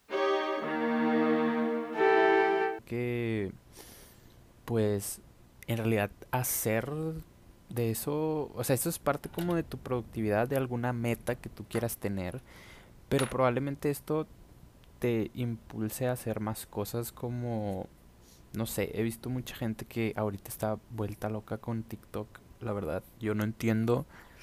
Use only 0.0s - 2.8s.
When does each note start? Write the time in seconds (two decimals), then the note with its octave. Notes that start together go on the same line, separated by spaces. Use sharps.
0.11 D#4 G4 C#5
0.62 D#3 A#3
1.96 E4 G4 A4